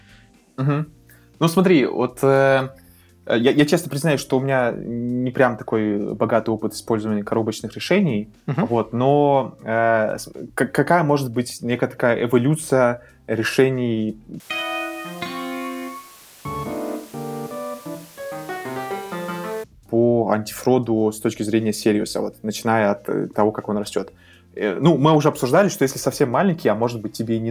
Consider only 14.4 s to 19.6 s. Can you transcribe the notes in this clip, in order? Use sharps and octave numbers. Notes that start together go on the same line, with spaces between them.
E4 D#5 F#5
F3
C4 F4 C#6
D2 G2 C#3 A4 C#6
A3 B3 D4 D#4 F4
D3 A#3 G4
B3 D5
E3 D4
C#5
D#3
F#4
C3
G4
G3
F3
F3
A3